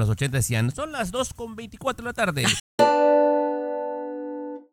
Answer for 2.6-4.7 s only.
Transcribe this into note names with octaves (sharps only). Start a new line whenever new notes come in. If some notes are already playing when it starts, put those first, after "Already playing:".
B3 D4 D5 A5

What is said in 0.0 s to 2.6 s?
los 80 decían, son las 2 con 24 de la tarde.